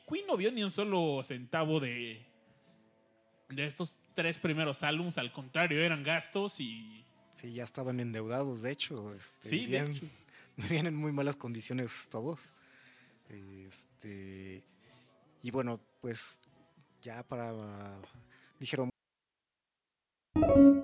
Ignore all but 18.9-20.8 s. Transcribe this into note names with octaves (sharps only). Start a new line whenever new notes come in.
D#4
E5
C#5
C#4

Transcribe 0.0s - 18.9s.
Queen no vio ni un solo centavo de, de estos tres primeros álbumes. Al contrario, eran gastos y Sí, ya estaban endeudados, de hecho. Este, Sí, de vivían, hecho. vivían en muy malas condiciones todos. Este, y bueno, pues ya para... Dijeron,